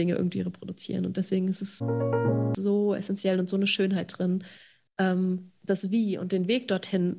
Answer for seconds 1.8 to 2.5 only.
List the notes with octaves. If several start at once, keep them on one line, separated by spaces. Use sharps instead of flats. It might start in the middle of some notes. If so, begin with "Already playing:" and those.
Already playing: A#2 A#3 C#4
A#4
C#5
A#4
A#2 G#3 C#4